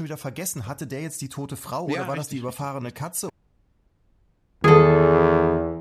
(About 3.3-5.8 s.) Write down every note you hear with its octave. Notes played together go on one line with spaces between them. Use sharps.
E2 D#3 G#4 A4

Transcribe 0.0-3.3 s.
wieder vergessen, hatte der jetzt die tote Frau oder war das die richtig, überfahrene Katze